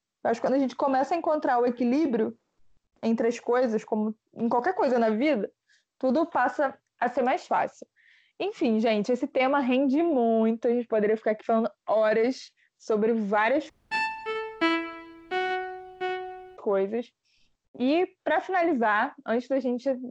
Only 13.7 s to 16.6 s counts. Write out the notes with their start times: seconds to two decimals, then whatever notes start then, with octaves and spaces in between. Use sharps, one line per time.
13.92 A5
14.26 A4
14.61 E4
15.31 F#4
16.01 F#4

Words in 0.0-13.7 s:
Eu acho que quando a gente começa a encontrar o equilíbrio entre as coisas, como em qualquer coisa na vida, tudo passa a ser mais fácil. Enfim, gente, esse tema rende muito, a gente poderia ficar aqui falando horas sobre várias